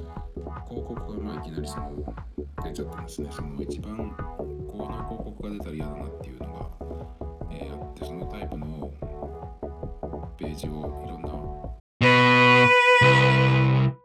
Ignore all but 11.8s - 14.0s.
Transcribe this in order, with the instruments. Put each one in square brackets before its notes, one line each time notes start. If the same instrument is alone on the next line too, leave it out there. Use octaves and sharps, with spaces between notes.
[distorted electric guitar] B2 [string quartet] B4
[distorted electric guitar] C2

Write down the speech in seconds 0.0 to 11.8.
広告がまあいきなりその出ちゃったんですね。その一番この広告が出たら嫌だなっていうの